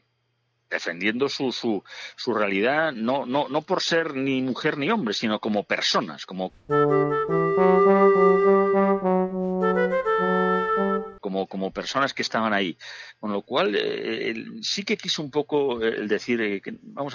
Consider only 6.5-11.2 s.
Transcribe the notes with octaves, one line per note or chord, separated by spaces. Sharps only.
D3 A4
G4
A4
E3 G4
F#3
G3
F#3
G3
G3
F#3
F#3
A4
B4
C5
A4
F#3
G3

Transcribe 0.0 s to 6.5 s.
defendiendo su, su, su realidad, no, no, no por ser ni mujer ni hombre, sino como personas, como,